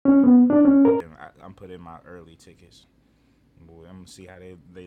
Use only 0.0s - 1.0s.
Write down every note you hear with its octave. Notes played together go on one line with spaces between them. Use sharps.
C#4
B3
D4
C#4
A#4